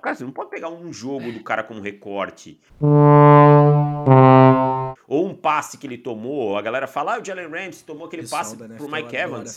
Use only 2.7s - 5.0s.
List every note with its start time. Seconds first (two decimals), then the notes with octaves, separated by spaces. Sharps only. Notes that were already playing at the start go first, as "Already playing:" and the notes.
2.83 D3
4.07 C3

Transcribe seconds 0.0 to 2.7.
Cara, você não pode pegar um jogo do cara como recorte.